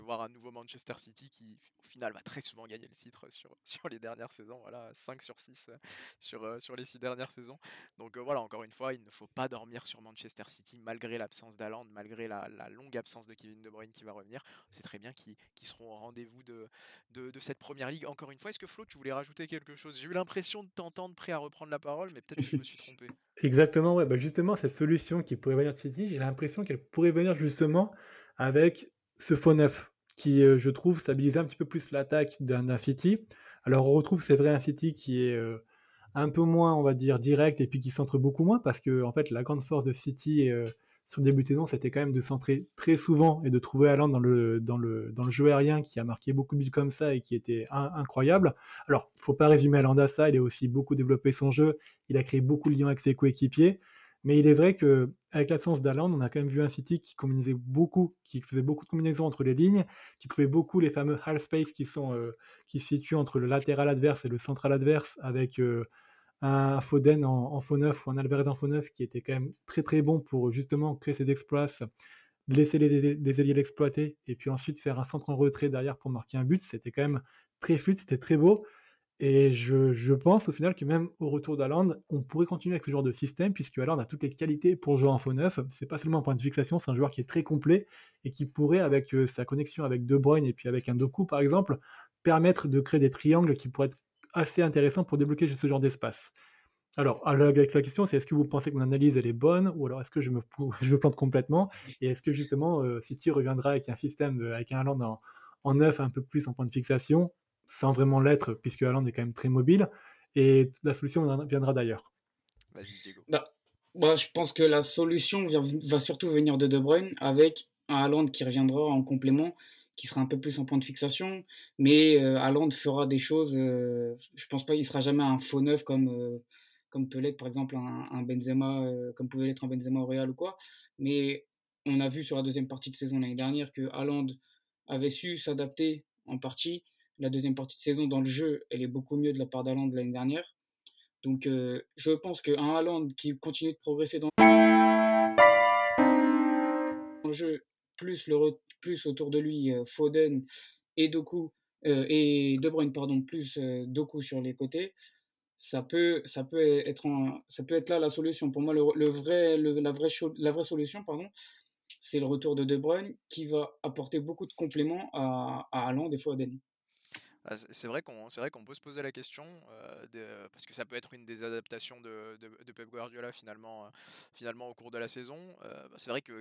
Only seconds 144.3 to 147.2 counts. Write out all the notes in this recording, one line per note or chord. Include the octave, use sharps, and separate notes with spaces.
A3 E4 G5 C#7
D5 F5 B5 D6 B6
C4 D4 D#4